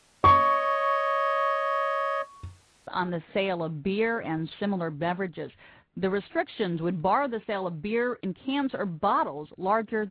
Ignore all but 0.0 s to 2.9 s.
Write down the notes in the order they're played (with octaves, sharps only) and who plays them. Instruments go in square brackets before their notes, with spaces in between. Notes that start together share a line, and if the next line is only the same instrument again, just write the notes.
[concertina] C#5 D#5 [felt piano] C#6